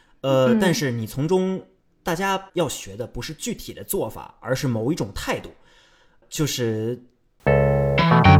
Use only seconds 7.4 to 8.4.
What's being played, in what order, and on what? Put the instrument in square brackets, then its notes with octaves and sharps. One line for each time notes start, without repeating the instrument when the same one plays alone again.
[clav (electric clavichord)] C#2 A4
[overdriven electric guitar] E3
[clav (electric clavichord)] B2 A3
[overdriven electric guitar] C#2 G5 [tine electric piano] F#2 D3 [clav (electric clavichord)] F#3 D#5 A#5